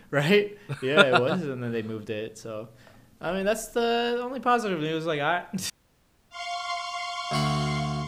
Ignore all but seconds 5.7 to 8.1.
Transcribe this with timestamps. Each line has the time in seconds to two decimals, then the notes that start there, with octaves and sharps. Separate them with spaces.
6.29 F5 C6 C#6
7.31 D2 F#4 B5